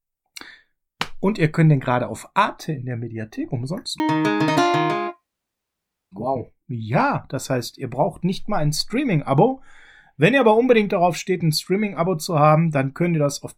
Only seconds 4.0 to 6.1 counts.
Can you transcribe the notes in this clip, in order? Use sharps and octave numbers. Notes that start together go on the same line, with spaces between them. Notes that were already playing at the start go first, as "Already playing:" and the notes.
Already playing: D#4
D#3
G#3
D#3
D#4
D4 F4
D#3
G#3